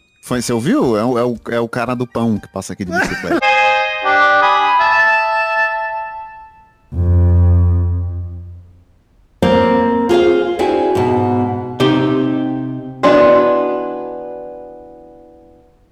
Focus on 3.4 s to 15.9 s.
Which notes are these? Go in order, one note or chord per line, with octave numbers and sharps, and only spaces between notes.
C5 D#5 G#5
D4 G4
G#5 B5 D#6
E5 A5
F2
A#3 C4 C5 F5
F4 G#4 C5 F5
C4 D4 E4 F#4 G#4
G#2 B2
C3 D#4 G4
E3 B3 D4 F#4 D5 D#5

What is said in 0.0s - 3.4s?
Foi, você ouviu? É, o- é o, é o cara do pão que passa aqui de bicicleta.